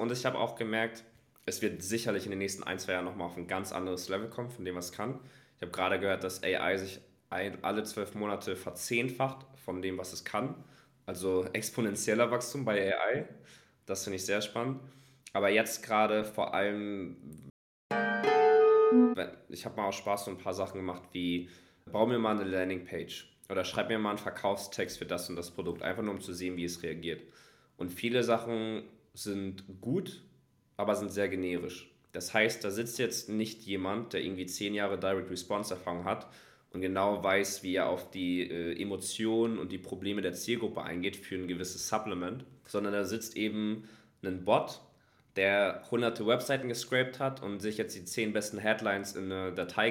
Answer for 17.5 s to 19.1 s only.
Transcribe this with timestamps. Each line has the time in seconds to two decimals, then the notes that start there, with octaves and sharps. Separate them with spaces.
17.91 G#3 A#3 D5 G6
18.23 G#4 A4 F#5
18.59 D#6
18.92 B3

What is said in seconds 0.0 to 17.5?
Und ich habe auch gemerkt, es wird sicherlich in den nächsten ein, zwei Jahren nochmal auf ein ganz anderes Level kommen, von dem was kann. Ich habe gerade gehört, dass AI sich ein, alle zwölf Monate verzehnfacht von dem, was es kann. Also exponentieller Wachstum bei AI. Das finde ich sehr spannend. Aber jetzt gerade vor allem,